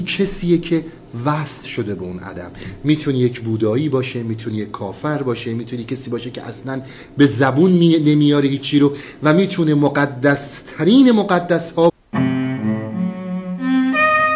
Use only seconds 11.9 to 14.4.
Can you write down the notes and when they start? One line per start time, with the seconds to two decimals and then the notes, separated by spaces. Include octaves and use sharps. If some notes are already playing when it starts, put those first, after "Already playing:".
12.14 C3
12.61 A2
12.94 F#3
13.61 C4
13.96 D#5